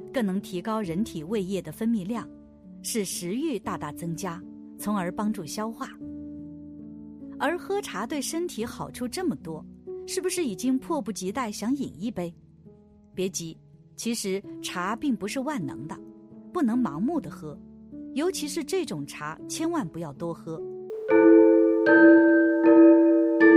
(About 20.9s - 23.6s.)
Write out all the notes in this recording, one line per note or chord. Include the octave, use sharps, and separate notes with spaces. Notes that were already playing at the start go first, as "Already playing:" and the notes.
Already playing: A4
E4 A4 C5
E4 A#4 D5 G6
E4 A#4 D5
E4 A4 A6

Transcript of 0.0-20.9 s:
更能提高人体胃液的分泌量，使食欲大大增加，从而帮助消化。而喝茶对身体好处这么多，是不是已经迫不及待想饮一杯？别急，其实茶并不是万能的，不能盲目的喝，尤其是这种茶，千万不要多喝，